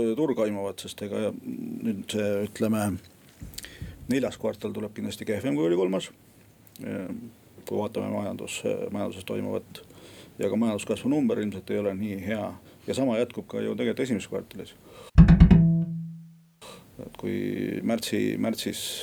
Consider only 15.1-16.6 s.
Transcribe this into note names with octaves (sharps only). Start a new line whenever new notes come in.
E3
E3
E3
E3